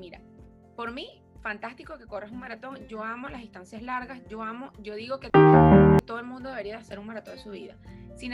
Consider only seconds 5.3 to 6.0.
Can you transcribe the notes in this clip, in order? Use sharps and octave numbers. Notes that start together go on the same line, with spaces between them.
D#3 G4
D#2
G3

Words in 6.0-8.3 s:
todo el mundo debería hacer un maratón de su vida. Sin